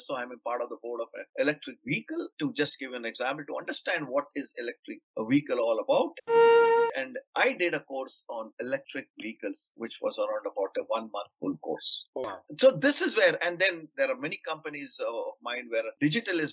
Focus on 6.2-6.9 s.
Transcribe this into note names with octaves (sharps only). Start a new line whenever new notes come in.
A#4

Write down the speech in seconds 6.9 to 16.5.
And I did a course on electric vehicles, which was around about a one month full course. Wow. So this is where, and then there are many companies of mine where digital is